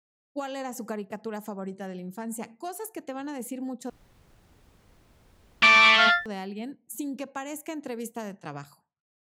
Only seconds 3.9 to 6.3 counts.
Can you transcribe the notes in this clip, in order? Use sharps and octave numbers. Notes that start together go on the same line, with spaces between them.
A3 D6
F5